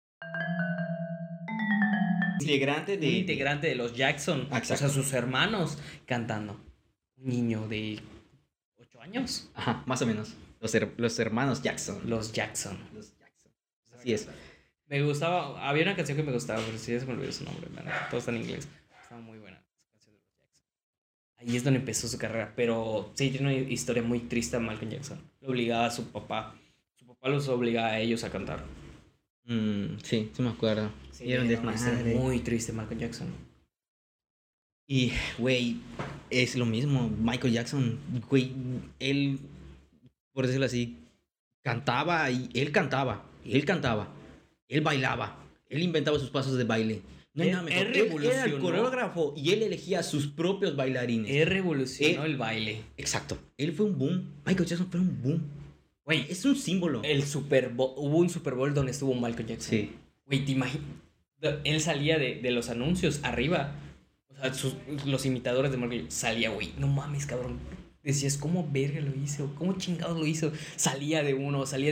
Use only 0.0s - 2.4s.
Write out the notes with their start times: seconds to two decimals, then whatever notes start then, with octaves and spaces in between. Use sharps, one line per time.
0.22 E3
0.34 E3
0.40 F3
0.59 D#3
0.78 E3
1.48 A3
1.59 G#3
1.71 G3
1.82 F#3
1.93 F3
2.22 F#3